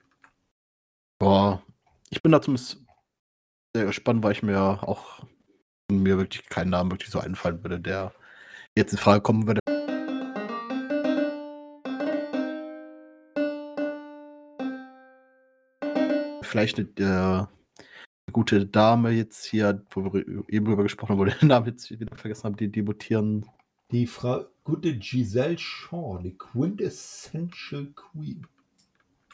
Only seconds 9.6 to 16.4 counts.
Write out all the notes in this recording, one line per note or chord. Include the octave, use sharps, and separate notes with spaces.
D4
C4 D#4
C4
C4
G#3
A#3
C4
D4
C4 D#4
D4
C4
D4
D#4
D4
C4 D#4
D4
D4
C4
D4
C4 D#4
D4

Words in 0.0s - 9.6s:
Boah, ich bin da zumindest sehr gespannt, weil ich mir auch mir wirklich keinen Namen wirklich so einfallen würde, der jetzt in Frage kommen würde.